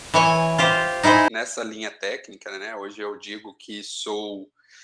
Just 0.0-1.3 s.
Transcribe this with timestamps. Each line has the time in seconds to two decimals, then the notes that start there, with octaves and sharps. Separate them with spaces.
0.14 E3 C#5 G#5
0.58 F4 G4 C5
1.03 D#4 E4 G#4 C5